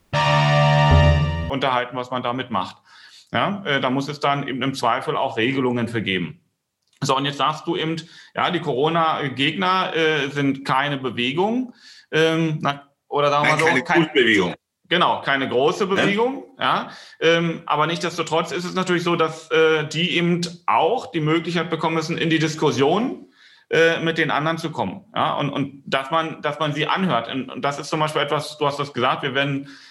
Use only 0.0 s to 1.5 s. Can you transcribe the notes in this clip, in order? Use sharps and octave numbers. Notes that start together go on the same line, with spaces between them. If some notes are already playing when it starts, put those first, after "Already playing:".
D2 D5 A#5
E2